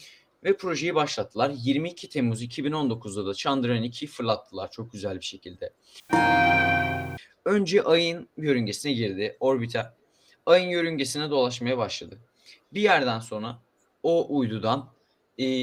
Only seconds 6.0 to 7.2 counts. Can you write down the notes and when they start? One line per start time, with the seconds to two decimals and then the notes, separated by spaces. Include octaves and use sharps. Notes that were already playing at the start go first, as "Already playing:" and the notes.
6.13 F#2 C3 D#3 E4 F5 G5 G#5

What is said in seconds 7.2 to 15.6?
Önce Ay'ın yörüngesine girdi, orbite. Ay'ın yörüngesine dolaşmaya başladı. Bir yerden sonra o uydudan e,